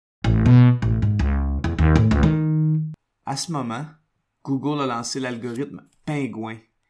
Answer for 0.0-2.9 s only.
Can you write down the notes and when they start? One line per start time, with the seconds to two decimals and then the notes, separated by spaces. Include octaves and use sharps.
0.24 A1
0.46 B2
0.82 A1
1.02 G#2
1.19 C#2
1.64 E2
1.79 D#2
1.96 A2
2.11 C#2
2.23 D#3